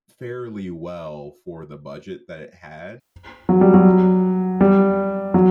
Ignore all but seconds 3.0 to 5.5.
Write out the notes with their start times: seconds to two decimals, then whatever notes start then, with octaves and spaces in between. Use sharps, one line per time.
3.49 F#3
3.61 G3
3.74 F#3
4.61 G3
5.34 F#3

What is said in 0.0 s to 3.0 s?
fairly well for the budget that it had.